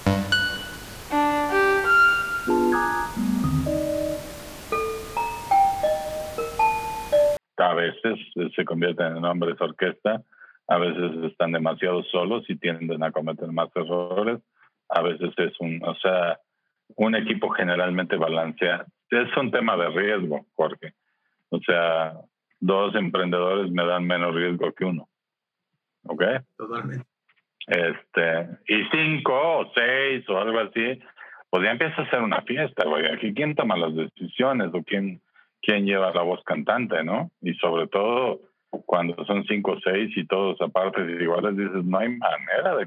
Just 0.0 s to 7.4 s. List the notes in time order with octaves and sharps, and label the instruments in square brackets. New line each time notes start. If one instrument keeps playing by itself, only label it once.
[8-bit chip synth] G2
F#6
[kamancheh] D4
G4
F6
[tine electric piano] B3 D4 F4 G#4 B4 A5
G#5 A#5 D6 D#6 F#6 G#6
G3 A3 B3
A#1 D#2 D3 D#3 C4 D#6
D#4 D5 D#5
[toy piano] A4
A#5
G5
D#5
A#4
A5
D5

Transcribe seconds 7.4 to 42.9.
a veces se convierten en hombres orquesta, a veces están demasiado solos y tienden a cometer más errores, a veces es un, o sea, un equipo generalmente balancea. Es un tema de riesgo, Jorge. O sea, dos emprendedores me dan menos riesgo que uno. ¿Ok? Totalmente. Este, y cinco o seis o algo así, pues ya empieza a ser una fiesta, güey. Aquí quién toma las decisiones o quién, quién lleva la voz cantante, ¿no? Y sobre todo cuando son cinco o seis y todos a partes iguales, dices, no hay manera de